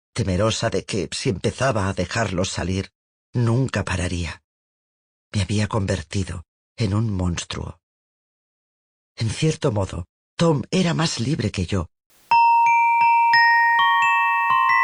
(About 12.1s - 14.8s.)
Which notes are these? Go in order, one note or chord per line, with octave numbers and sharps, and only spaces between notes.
A#5
D7
A#5
A#6
C#6
E7
C6
B6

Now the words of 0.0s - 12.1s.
temerosa de que, si empezaba a dejarlos salir, nunca pararía. Me había convertido en un monstruo. En cierto modo, Tom era más libre que yo,